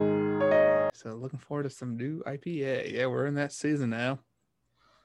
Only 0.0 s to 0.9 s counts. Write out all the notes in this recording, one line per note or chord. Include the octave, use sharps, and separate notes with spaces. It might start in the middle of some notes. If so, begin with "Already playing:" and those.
Already playing: G#2 D#3 G#3 G#4
C#5
D#5